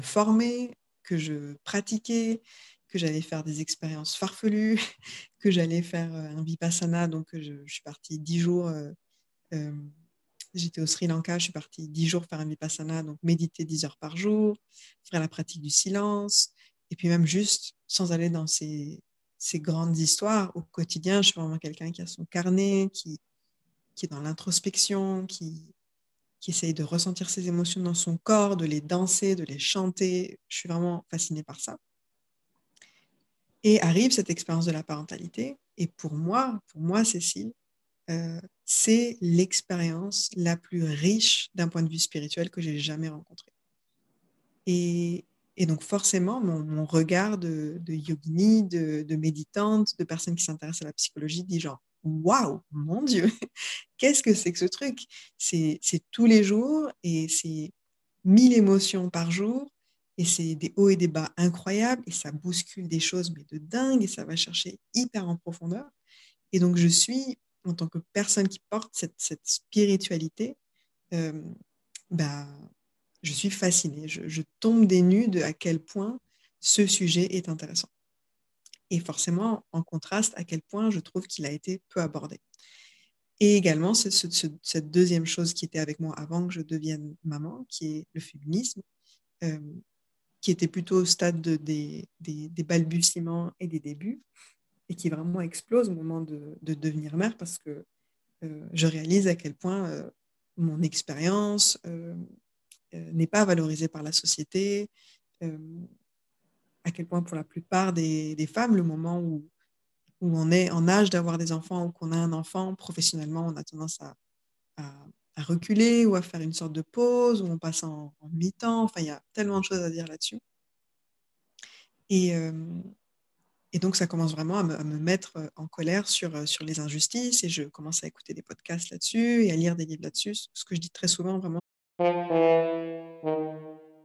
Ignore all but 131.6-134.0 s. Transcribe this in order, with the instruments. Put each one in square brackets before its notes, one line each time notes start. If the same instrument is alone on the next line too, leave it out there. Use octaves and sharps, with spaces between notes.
[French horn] F3
E3
D#3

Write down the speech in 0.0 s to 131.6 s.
formais, que je pratiquais, que j'allais faire des expériences farfelues, que j'allais faire euh, un vipassana. Donc, je, suis partie dix jours. J'étais au Sri Lanka, je suis partie dix jours faire un vipassana, donc méditer dix heures par jour, faire la pratique du silence, et puis même juste, sans aller dans ces, grandes histoires, au quotidien, je suis vraiment quelqu'un qui a son carnet, qui, qui est dans l'introspection, qui, qui essaye de ressentir ses émotions dans son corps, de les danser, de les chanter. Je suis vraiment fascinée par ça. Et arrive cette expérience de la parentalité. Et pour moi, pour moi, Cécile, euh, c'est l'expérience la plus riche d'un point de vue spirituel que j'ai jamais rencontré. Et, donc forcément, mon, regard de, yogini, de, de, méditante, de personne qui s'intéresse à la psychologie dit genre, waouh, mon Dieu, qu'est-ce que c'est que ce truc? C'est tous les jours et c'est mille émotions par jour et c'est des hauts et des bas incroyables et ça bouscule des choses mais de dingue et ça va chercher hyper en profondeur. Et donc je suis, en tant que personne qui porte cette, spiritualité, euh, bah, je suis fascinée. Je, je tombe des nues de à quel point ce sujet est intéressant et forcément en contraste à quel point je trouve qu'il a été peu abordé. Et également, cette deuxième chose qui était avec moi avant que je devienne maman, qui est le féminisme, euh, qui était plutôt au stade de, des, balbutiements et des débuts, et qui vraiment explose au moment de, devenir mère, parce que euh, je réalise à quel point euh, mon expérience, n'est pas valorisé par la société, à quel point pour la plupart des, des femmes, le moment où, où, on est en âge d'avoir des enfants ou qu'on a un enfant, professionnellement, on a tendance à, à, reculer ou à faire une sorte de pause, où on passe en, mi-temps. Enfin, il y a tellement de choses à dire là-dessus. Et, euh, et, donc, ça commence vraiment à me, mettre en colère sur, sur les injustices et je commence à écouter des podcasts là-dessus et à lire des livres là-dessus. Ce que je dis très souvent, vraiment,